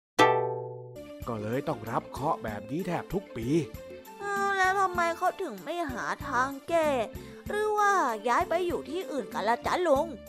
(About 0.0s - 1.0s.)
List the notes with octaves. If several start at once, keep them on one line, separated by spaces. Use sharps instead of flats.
B2 G4 A4 E5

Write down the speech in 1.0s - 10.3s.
ก็เลยต้องรับเคราะห์แบบนี้แทบทุกปีอ้าวแล้วทำไมเขาถึงไม่หาทางแก้หรือว่าย้ายไปอยู่ที่อื่นกันละจ้าลุง